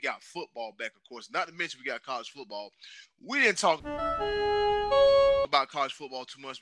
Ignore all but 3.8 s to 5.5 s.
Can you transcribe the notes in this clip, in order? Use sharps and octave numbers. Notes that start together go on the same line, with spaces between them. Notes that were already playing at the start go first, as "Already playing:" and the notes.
D4
E5
G#4
C#5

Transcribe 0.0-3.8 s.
got football back, of course. Not to mention we got college football. We didn't talk